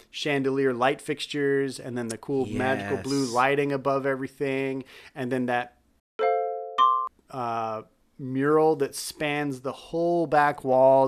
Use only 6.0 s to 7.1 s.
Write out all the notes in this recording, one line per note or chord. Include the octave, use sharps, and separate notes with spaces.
A4 C5 F5
C6 D6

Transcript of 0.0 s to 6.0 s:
chandelier light fixtures, and then the cool magical blue lighting above everything, and then that